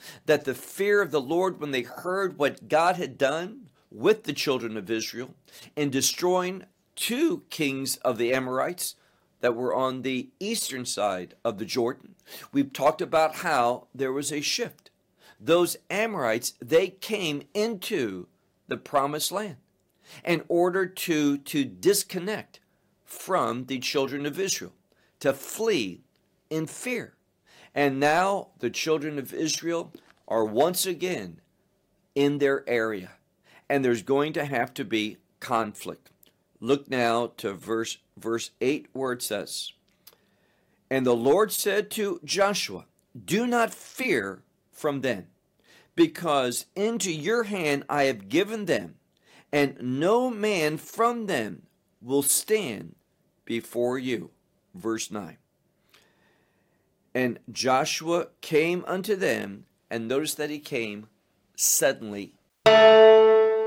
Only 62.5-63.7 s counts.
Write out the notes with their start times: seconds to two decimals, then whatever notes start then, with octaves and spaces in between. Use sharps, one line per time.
62.66 A3